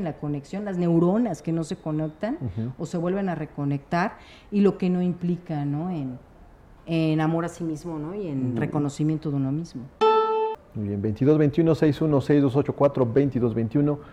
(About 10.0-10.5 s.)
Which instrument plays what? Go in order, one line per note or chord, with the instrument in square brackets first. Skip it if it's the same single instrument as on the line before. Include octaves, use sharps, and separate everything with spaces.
[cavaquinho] A4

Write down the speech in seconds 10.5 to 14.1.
Muy bien, 2221 616284 2221